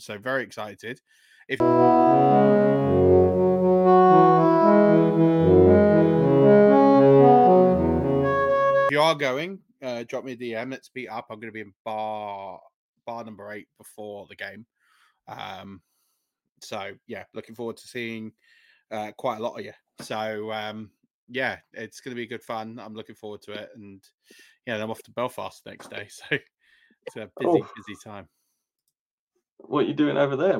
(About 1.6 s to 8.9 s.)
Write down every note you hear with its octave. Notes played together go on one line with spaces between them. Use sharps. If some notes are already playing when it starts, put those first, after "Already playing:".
Already playing: B2 E4
B3
C#3
G#3
C#3
F#2
F#3
F#3
F#3
F#4
E3
E4
G#3
E3
E3
F#2
G#3
E3
C#3
G#3
C#4
C#3
B3
F#3
E2
C#3
C#5
C#5
C#5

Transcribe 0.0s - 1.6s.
so very excited. If